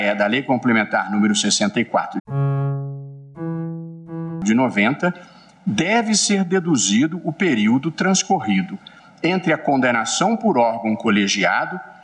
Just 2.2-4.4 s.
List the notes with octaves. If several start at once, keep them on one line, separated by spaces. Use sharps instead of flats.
C#3
E3
E3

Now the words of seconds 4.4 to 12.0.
de 90, deve ser deduzido o período transcorrido entre a condenação por órgão colegiado